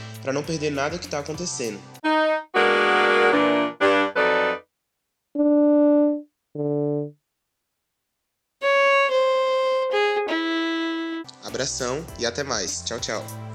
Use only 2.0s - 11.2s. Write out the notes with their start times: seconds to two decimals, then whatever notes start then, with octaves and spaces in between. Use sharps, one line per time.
2.03 D#4
2.55 G#3 A#3 B3 D4 F#4 A#4
3.32 A#2 E3 D4
3.80 G2 D4
4.15 F2 F#3 D#4 A4 B4 D5
5.37 D4
6.55 D3
8.62 C#5
9.11 C5
9.91 G#4
10.28 E4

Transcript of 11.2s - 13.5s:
Abração e até mais. Tchau, tchau.